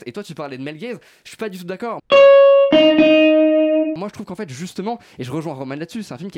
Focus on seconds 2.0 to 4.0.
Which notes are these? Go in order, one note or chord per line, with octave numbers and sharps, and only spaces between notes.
C#5
D#4
D#4